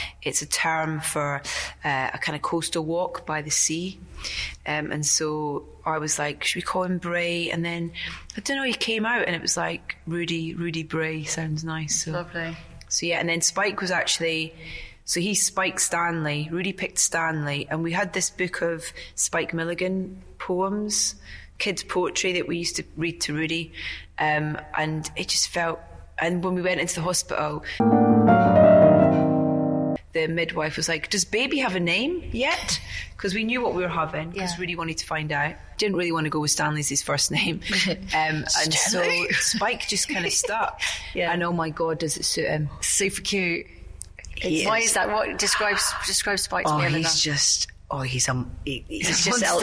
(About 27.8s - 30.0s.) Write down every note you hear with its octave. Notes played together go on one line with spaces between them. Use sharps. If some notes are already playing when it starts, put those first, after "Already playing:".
Already playing: A2 A#3 G5
D4 F#5
A2
F#3 F5
G2
D#5
G2 E5
D#3 D#5
C4 E5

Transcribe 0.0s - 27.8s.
it's a term for uh, a kind of coastal walk by the sea. Um, and so I was like, should we call him Bray? And then, I don't know, he came out and it was like, Rudy, Rudy Bray sounds nice. So. Lovely. So yeah, and then Spike was actually so he Spike Stanley. Rudy picked Stanley, and we had this book of Spike Milligan poems, kids' poetry that we used to read to Rudy, um, and it just felt. And when we went into the hospital,